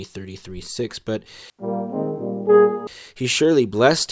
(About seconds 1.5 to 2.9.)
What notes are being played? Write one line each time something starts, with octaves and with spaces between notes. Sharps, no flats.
A#2 G3 A#3
D#3 G#3 C4
A#2 G3 A#3
A#2 G3 A#3 G#4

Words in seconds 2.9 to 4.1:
he surely blessed